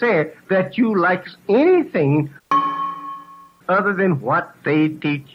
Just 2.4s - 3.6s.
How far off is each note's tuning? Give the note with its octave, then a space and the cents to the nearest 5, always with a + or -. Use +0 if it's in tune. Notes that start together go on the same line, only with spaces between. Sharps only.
C#6 -25